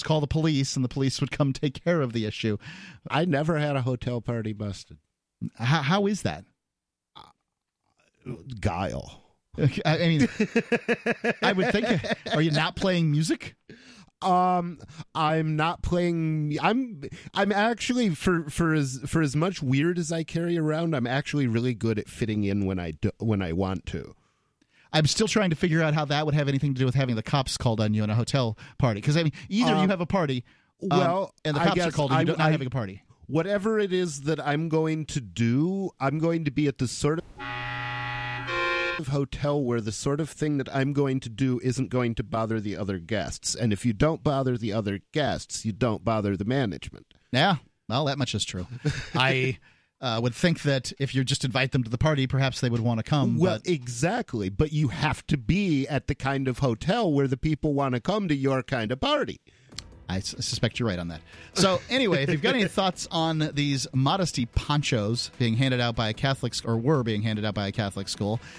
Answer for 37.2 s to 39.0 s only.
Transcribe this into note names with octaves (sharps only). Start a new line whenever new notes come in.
B2 C#4
F4 F#4 A#4 C5 G#5 C6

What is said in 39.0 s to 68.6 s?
of hotel where the sort of thing that I'm going to do isn't going to bother the other guests. And if you don't bother the other guests, you don't bother the management. Yeah, well, that much is true. I uh, would think that if you just invite them to the party, perhaps they would want to come. Well, but exactly. But you have to be at the kind of hotel where the people want to come to your kind of party. I suspect you're right on that. So, anyway, if you've got any thoughts on these modesty ponchos being handed out by a Catholic or were being handed out by a Catholic school,